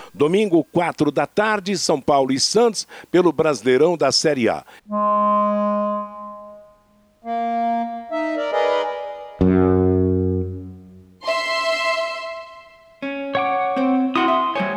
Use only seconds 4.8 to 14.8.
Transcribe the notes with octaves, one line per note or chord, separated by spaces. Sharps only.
G#3
A#3
D#4 E5
A#4 D5
G#4 A#4 B4 D5 D#5
F#2
E5 C6
C#4
C#5 F#5 D6
C4 C5
E4 F#4 F#5 C6 D#6
E5
G3 C5 C#5 G#5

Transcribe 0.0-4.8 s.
Domingo, 4 da tarde, São Paulo e Santos, pelo Brasileirão da Série A.